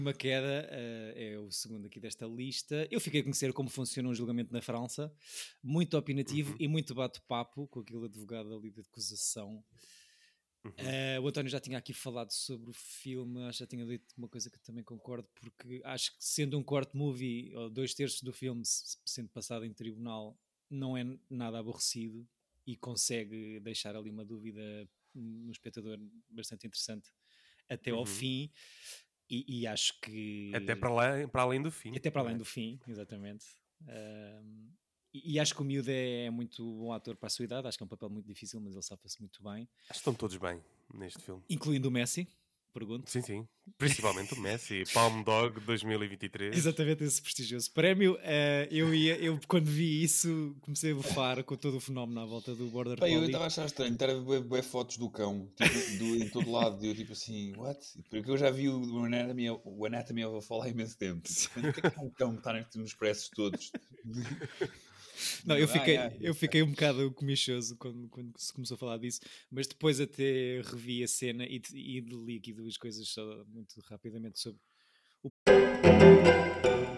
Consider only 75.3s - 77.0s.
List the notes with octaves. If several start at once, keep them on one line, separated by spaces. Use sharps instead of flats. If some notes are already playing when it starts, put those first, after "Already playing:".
G3 B3 G#4 C5
F2 G#2 E3 B3
F3 G3 D#4 G4
F4 B4 F5 G5
B2 D6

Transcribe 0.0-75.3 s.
uma queda uh, é o segundo aqui desta lista. Eu fiquei a conhecer como funciona um julgamento na França. Muito opinativo uhum. e muito bate-papo com aquele advogado ali de acusação. Uhum. Uh, o António já tinha aqui falado sobre o filme, acho que já tinha dito uma coisa que também concordo, porque acho que sendo um court movie, ou dois terços do filme sendo passado em tribunal, não é nada aborrecido e consegue deixar ali uma dúvida no espectador bastante interessante até uhum. ao fim. E, e, acho que. Até para, lá, para além do fim. Até para além é? do fim, exatamente. Um, e, e, acho que o miúdo é, é, muito bom ator para a sua idade. Acho que é um papel muito difícil, mas ele safa-se muito bem. Acho que estão todos bem neste filme. Incluindo o Messi pergunto. Sim, sim. Principalmente o Messi, Palm Dog 2023. Exatamente esse prestigioso prémio. Uh, eu, ia, eu, quando vi isso, comecei a bufar com todo o fenómeno à volta do Border Collie. Eu estava a achar estranho, estar a ver fotos do cão tipo, do, em todo lado. E eu, tipo assim, what? Porque eu já vi o Anatomy, o Anatomy of a Fall há imenso tempo. O que é que é um cão que está nos preços todos? Não, eu fiquei, eu fiquei um bocado comichoso quando, quando se começou a falar disso, mas depois até revi a cena e, e li aqui duas coisas só muito rapidamente sobre o